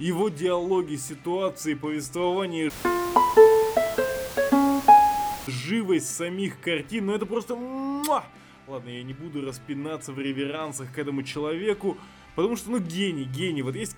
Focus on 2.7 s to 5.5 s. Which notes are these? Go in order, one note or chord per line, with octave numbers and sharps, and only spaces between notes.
F4
B5
A4
E5
C5
C#5
C#4
G#5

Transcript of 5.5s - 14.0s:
живость самих картин, ну это просто... Муа! Ладно, я не буду распинаться в реверансах к этому человеку. Потому что, ну, гений, гений. Вот есть